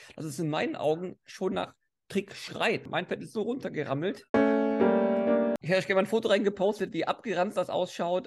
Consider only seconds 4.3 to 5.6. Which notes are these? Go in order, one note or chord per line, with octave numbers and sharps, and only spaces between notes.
A3 C#4
G3 A#3
A#3 D4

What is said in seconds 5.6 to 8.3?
Ich habe gerne mal ein Foto reingepostet, wie abgeranzt das ausschaut.